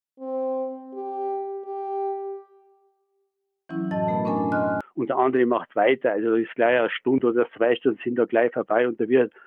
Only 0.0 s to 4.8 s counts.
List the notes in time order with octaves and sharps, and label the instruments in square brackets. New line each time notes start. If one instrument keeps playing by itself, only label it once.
[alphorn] C4
G4
G4
[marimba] E3 F#3 C#4 E4
F#2 A2 E4 D#5 A5 A6
B2 A3 B3 A#4
C#4 D4 A#4 G#5
D#5 G#5 C6 F6 F#6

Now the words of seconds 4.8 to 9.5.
und der andere macht weiter. Also ist gleich eine Stunde oder zwei Stunden sind da gleich vorbei und da wird,